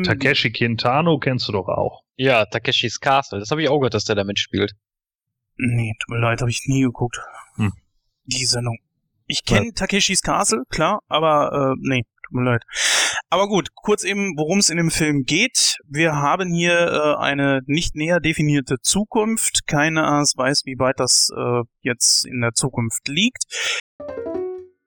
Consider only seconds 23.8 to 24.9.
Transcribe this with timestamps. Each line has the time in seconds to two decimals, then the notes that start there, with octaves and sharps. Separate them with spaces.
24.00 D5
24.08 C5
24.17 A#4
24.26 E4
24.34 F#4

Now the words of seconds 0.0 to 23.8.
Takeshi Kintano kennst du doch auch. Ja, Takeshis Castle. Das habe ich auch gehört, dass der da mitspielt. nee, tut mir leid, habe ich nie geguckt. Hm. Die Sendung. Ich kenne Takeshis Castle, klar, aber äh, nee, mir leid. Aber gut, kurz eben, worum es in dem Film geht. Wir haben hier äh, eine nicht näher definierte Zukunft. Keiner weiß, wie weit das äh, jetzt in der Zukunft liegt.